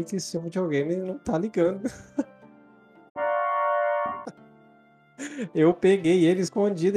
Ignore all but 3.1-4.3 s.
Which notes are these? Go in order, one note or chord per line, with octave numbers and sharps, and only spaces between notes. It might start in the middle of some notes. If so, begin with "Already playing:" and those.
D5 F5 F#5 A#5 C6 C#6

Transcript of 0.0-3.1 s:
que esse videogame não tá ligando.